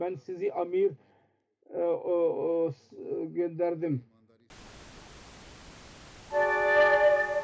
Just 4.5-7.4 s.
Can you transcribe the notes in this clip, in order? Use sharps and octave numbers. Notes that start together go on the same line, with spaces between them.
F#4 G#4 D5 A5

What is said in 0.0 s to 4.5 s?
ben sizi amir e, o, o, gönderdim.